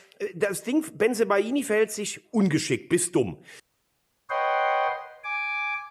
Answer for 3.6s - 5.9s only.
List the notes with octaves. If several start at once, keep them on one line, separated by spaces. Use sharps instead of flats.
B4 C#5 D#5 F#5 G5 C6
G#5 D6